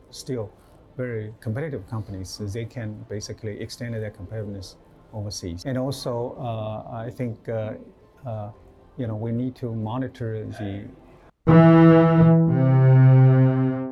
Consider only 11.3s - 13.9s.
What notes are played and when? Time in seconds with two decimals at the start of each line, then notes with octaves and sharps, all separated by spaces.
11.48 E3
12.51 C3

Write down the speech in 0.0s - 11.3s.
still very competitive companies. They can basically extend their competitiveness overseas. And also, uh, I think uh, uh, you know we need to monitor the